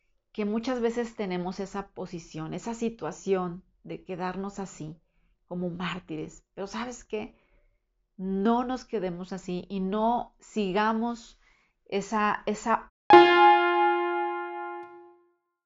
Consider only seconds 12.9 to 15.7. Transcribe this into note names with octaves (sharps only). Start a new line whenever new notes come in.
F4 G#5